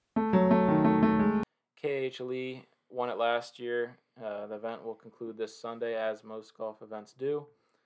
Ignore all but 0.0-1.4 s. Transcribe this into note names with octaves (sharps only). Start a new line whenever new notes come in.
A3
F#3
A3
D#3
A3
A3
G#3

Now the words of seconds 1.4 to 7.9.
KH Lee won it last year. Uh, the event will conclude this Sunday, as most golf events do.